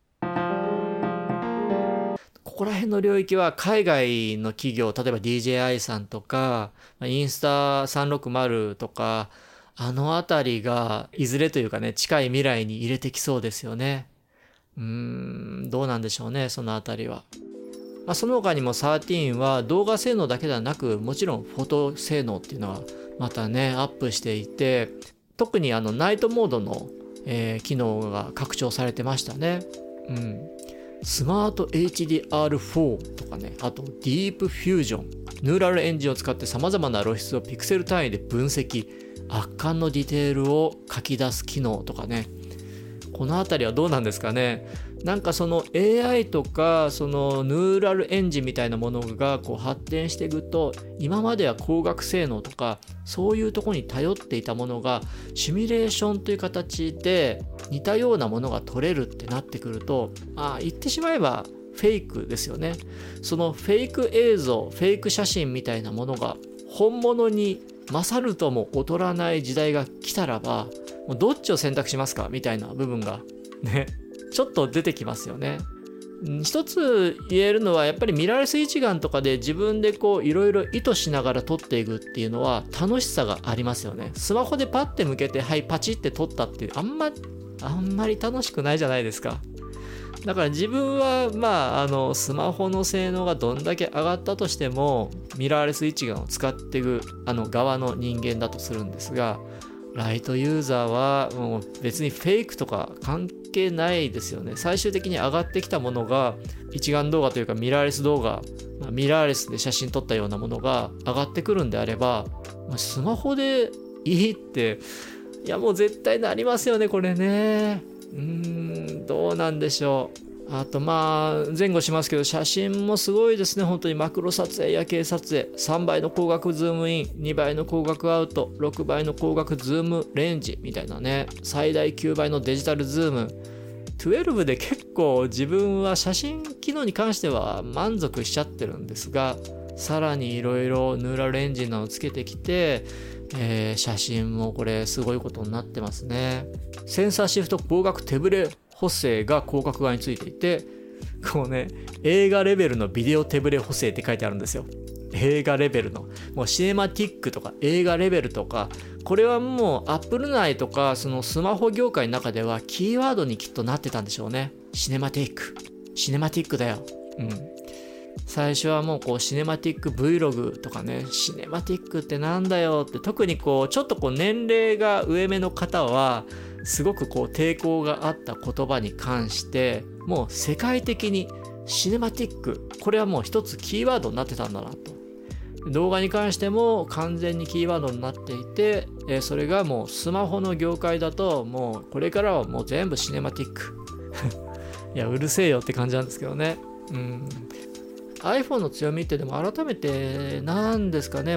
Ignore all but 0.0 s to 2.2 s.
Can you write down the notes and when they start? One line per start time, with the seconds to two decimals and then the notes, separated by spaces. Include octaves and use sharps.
0.22 F3
0.36 F3
0.50 G3
0.64 G#3
0.76 G3
1.03 F3
1.30 F3
1.42 A#3
1.57 G#3
1.70 G3
1.83 A#3